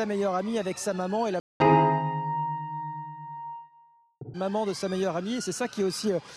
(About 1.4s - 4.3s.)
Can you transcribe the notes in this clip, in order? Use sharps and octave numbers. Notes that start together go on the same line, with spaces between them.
D3 D#3 C4 E4 G#4 A#5